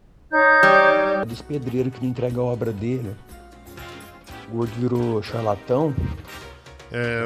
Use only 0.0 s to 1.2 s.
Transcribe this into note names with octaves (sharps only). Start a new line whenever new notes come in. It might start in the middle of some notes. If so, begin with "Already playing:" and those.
D#4 C#5 G6
G3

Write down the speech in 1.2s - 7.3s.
dos pedreiros que não entrega a obra dele. O gordo virou charlatão. É,